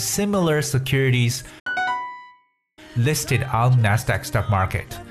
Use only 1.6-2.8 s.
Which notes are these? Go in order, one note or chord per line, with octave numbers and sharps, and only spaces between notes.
F#6
F#5
B5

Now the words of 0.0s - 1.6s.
similar securities